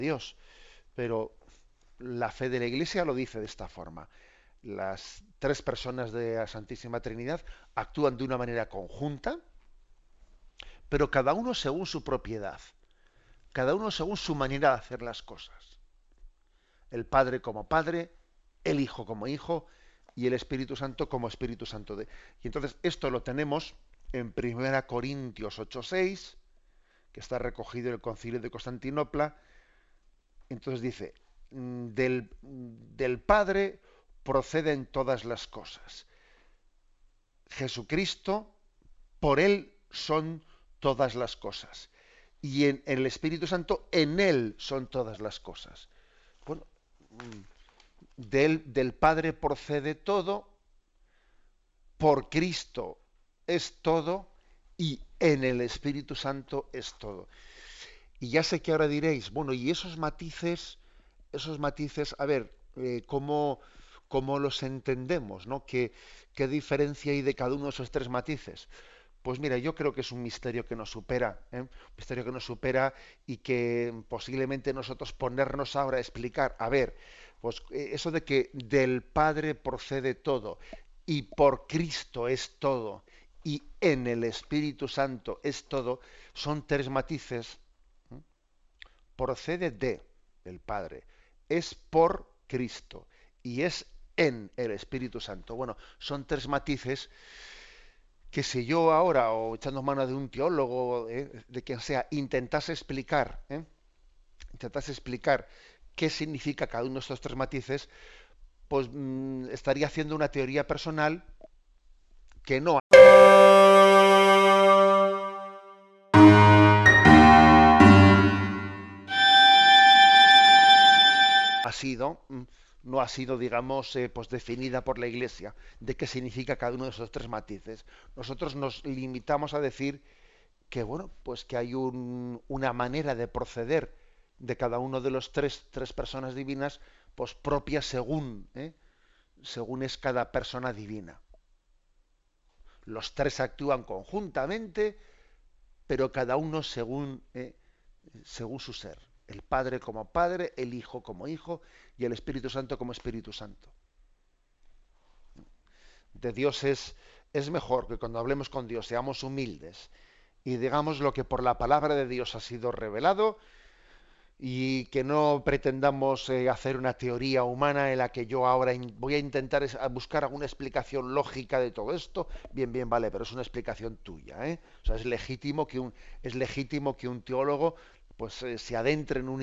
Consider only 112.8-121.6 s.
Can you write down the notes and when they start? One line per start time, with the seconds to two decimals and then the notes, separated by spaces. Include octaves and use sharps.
112.93 G3 C5
116.14 G#2
116.86 A#6
117.05 D#2
117.80 G2
119.12 G5 A6